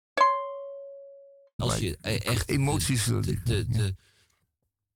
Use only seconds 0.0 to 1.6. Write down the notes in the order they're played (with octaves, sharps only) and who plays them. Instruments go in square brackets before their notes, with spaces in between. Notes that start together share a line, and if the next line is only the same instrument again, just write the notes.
[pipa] C#5 C6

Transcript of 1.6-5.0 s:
als je echt... emoties, De, de, de,